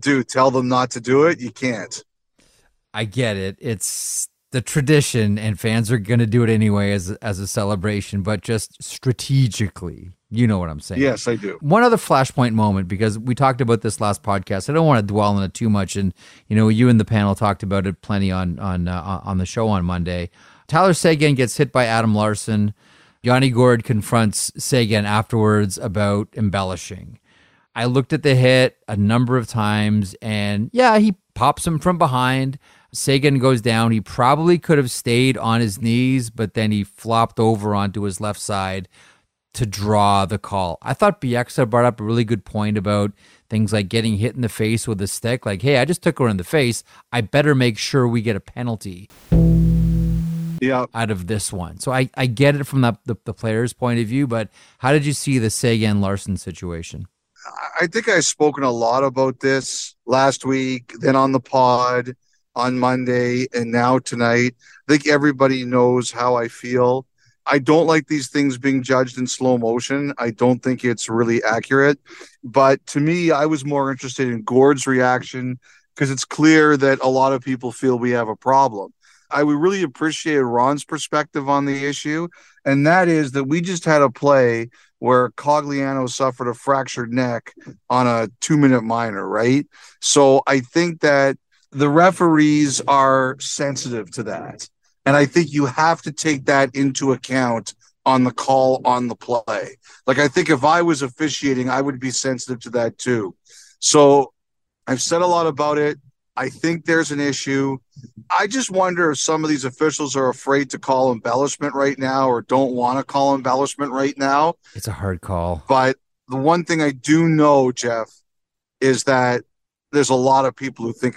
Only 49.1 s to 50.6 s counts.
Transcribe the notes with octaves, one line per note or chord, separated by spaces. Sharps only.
A#1 B2 E3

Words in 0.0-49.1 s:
do? Tell them not to do it? You can't. I get it. It's the tradition, and fans are going to do it anyway as as a celebration, but just strategically, you know what I'm saying? Yes, I do. One other flashpoint moment because we talked about this last podcast. I don't want to dwell on it too much, and you know, you and the panel talked about it plenty on on uh, on the show on Monday. Tyler Seguin gets hit by Adam Larsson. Yanni Gourde confronts Seguin afterwards about embellishing. I looked at the hit a number of times, and yeah, he pops him from behind. Seguin goes down. He probably could have stayed on his knees, but then he flopped over onto his left side to draw the call. I thought Bieksa brought up a really good point about things like getting hit in the face with a stick. Like, hey, I just took her in the face. I better make sure we get a penalty